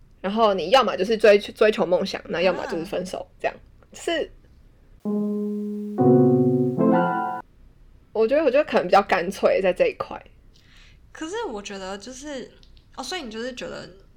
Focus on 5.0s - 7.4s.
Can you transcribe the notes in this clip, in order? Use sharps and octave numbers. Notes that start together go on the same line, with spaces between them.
G#3
A#2 C#3 B3 C4 F#4
F3 A3 C4 E4 A4 C5
F#5 G5 A5 B5 F6 F#6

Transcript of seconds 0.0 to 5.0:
然后你要么就是追追求梦想，那要么就是分手，这样是。